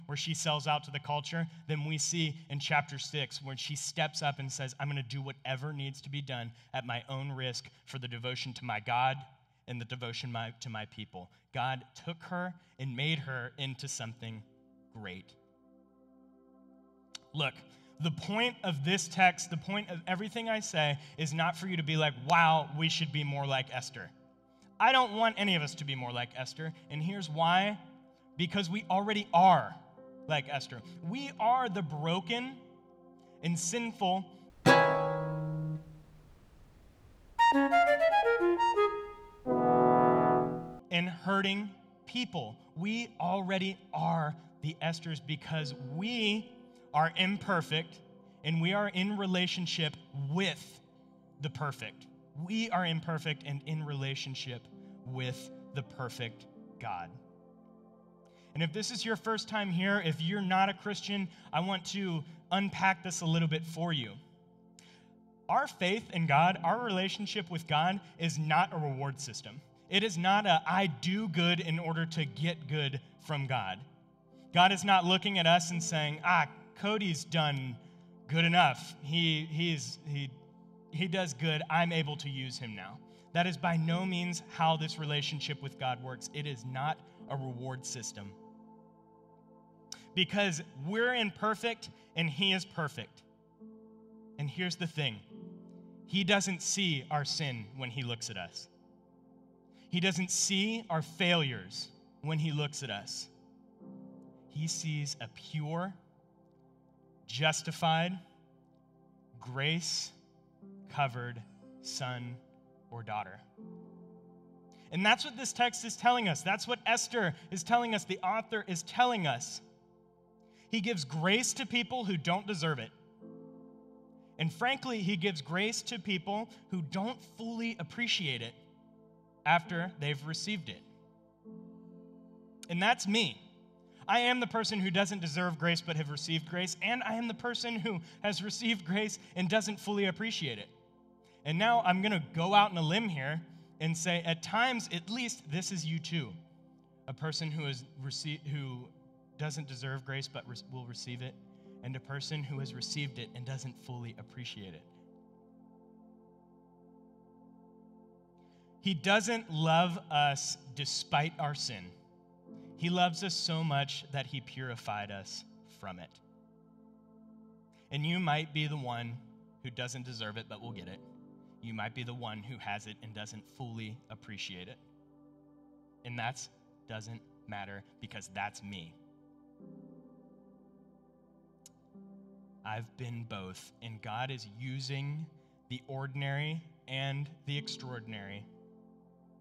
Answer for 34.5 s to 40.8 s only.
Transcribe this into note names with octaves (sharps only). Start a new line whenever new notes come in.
D#3 E4 B4 C#5 G#5
A#5
C#4
F5
D5
E5
G#5
A#4
F4
A#5
G#4
D2 B2 E3 B3